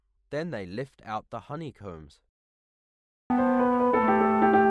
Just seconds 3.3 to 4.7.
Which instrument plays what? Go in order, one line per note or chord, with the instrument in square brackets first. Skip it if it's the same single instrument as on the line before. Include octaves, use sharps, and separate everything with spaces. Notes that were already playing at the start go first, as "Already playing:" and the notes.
Already playing: [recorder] B3 [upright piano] G5 A5
[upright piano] C5
B4
B4
[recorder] B3 [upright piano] A4
[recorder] A3
[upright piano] G4
A4
G4
G4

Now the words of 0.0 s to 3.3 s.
Then they lift out the honeycombs.